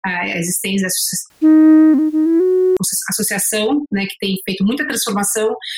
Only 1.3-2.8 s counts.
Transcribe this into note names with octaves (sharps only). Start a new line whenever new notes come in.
D#4
C4
D#4
D#4
E4
F#4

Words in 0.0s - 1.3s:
a, a existência dessa